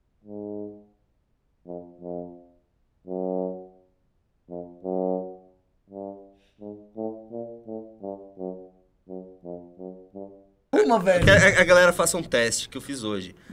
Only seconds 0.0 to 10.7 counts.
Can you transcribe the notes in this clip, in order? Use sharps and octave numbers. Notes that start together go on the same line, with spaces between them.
G#2
F2
F2
F#2
F2
F#2
G2
G#2
A2
A#2
A2
G2
F#2
F#2
F2
F#2
G2